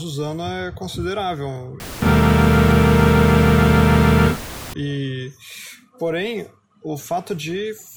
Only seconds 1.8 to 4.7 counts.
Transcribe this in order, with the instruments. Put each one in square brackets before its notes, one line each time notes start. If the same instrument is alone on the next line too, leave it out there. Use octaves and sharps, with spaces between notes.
[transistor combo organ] D#2 B2 G3 A3 A#3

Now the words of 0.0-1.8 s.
usando é considerável.